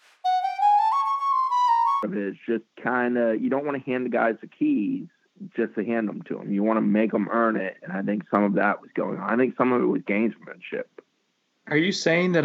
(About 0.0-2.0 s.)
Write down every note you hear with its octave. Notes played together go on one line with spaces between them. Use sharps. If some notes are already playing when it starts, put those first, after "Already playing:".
F#5
G5
G#5
A5
C#6
C#6
C#6
C6
B5
A#5
C#6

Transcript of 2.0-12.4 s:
of it is just kind of you don't want to hand the guys the keys just to hand them to them. You want to make them earn it, and I think some of that was going on. I think some of it was gamesmanship. Are you saying that